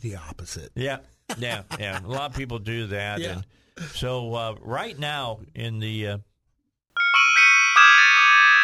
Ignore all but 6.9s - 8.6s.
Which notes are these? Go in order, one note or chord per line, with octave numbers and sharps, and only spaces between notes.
F6 C#7
C#6 E6 D7 D#7 F#7
G6 B6 C#7 D#7
D6 D#6 F6 G6 G#6 E7
A6
D#6